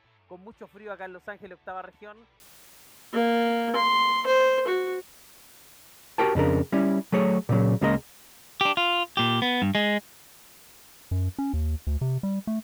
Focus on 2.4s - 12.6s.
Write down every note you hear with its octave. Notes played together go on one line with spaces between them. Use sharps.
A#3
C6
C5
F#4
F#4 G4 A#4 G5 A5
F2 C#3 D4 A#4
G3 C#4 E4
F#3 A3 G#4 C#5
A#2 C#3 F#3
C#2 C#3 G#3 A#3 A#4 D#5
D4 G4
F4
A#2 G4
B3
G2
G#3
F#2
C#4
D#2
D2
C3
G3
A3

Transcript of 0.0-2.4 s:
con mucho frío acá en Los Ángeles, octava región.